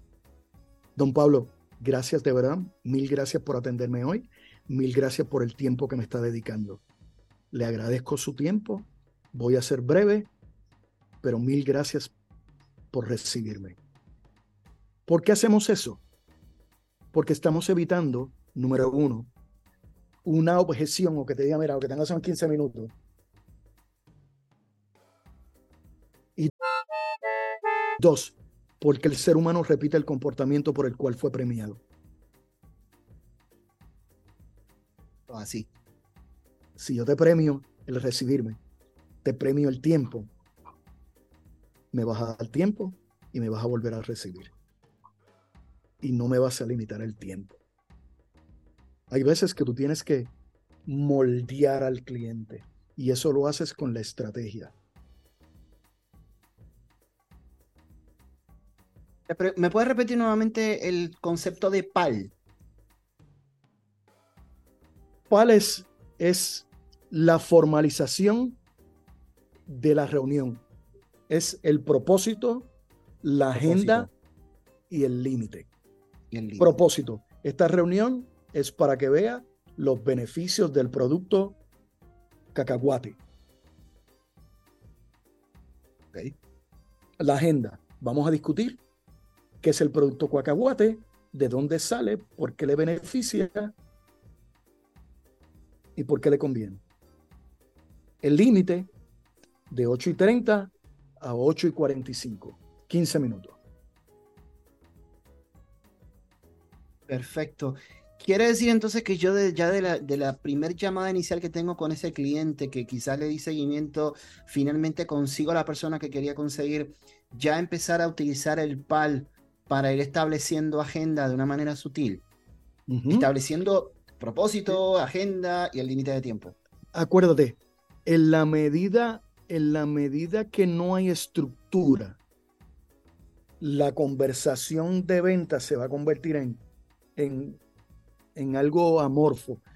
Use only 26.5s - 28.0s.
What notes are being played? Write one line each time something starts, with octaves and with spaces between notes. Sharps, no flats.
C5 A5 E6 F6
D#5 A5
A4 C#5 E5
G#4 A4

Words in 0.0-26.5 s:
Don Pablo, gracias de verdad, mil gracias por atenderme hoy, mil gracias por el tiempo que me está dedicando. Le agradezco su tiempo, voy a ser breve, pero mil gracias por recibirme. ¿Por qué hacemos eso? Porque estamos evitando, número uno, una objeción o que te diga, mira, lo que tengas son 15 minutos. Y